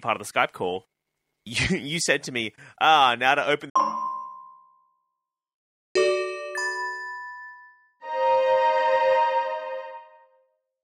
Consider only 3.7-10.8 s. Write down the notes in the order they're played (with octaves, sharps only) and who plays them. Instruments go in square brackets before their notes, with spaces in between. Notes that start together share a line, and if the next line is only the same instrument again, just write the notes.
[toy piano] B5 C6
[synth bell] F#4 A4 D5 D6
B5 A6
[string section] C5 D#5 A#5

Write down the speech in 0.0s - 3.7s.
part of the Skype call, you you said to me, "Ah, now to open